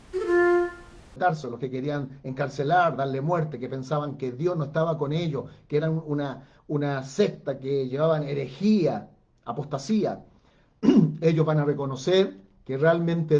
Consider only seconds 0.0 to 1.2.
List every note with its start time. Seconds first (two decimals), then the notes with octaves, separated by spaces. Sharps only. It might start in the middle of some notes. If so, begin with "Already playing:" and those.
0.13 F#4
0.20 A4
0.26 F4